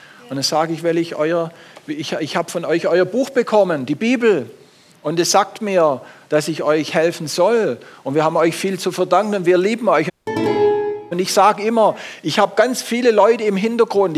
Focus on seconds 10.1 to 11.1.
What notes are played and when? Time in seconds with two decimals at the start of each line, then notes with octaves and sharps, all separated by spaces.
10.27 A4
10.36 E4
10.46 G#4